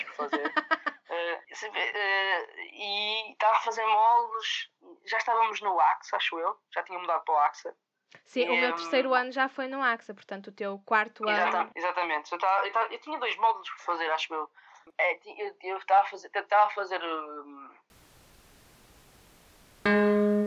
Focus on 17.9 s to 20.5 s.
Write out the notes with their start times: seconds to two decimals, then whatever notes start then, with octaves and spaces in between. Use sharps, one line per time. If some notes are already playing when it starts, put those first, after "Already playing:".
19.86 G#3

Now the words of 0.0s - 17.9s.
para fazer. Uh, e estava a fazer moldes, já estávamos no AXA, acho eu, já tinha mudado para o AXA. Sim, e, o meu terceiro um, ano já foi no AXA, portanto o teu quarto ano. Exatamente, eu, tava, eu, tava, eu, tinha dois módulos para fazer, acho eu. É, eu estava a fazer, estava a fazer um,